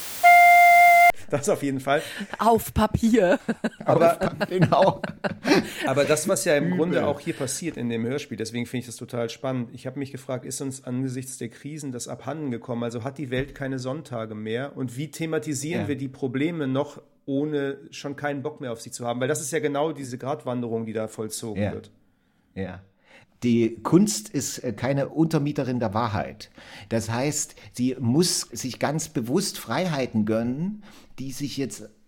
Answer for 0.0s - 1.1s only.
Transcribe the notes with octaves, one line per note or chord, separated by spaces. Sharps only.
F5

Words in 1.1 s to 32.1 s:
das auf jeden Fall. Auf Papier. Aber, genau. aber das, was ja im Übel. Grunde auch hier passiert in dem Hörspiel, deswegen finde ich das total spannend. Ich habe mich gefragt, ist uns angesichts der Krisen das abhanden gekommen? Also hat die Welt keine Sonntage mehr? Und wie thematisieren ja. wir die Probleme noch ohne schon keinen Bock mehr auf sie zu haben. Weil das ist ja genau diese Gratwanderung, die da vollzogen ja. wird. Ja. Die Kunst ist äh, keine Untermieterin der Wahrheit. Das heißt, sie muss sich ganz bewusst Freiheiten gönnen, die sich jetzt